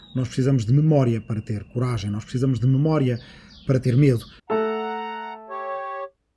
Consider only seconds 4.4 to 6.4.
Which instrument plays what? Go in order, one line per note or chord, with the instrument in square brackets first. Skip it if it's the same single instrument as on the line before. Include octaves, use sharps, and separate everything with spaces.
[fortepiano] A3 A4 [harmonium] F#5 A#5
[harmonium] G4 C#5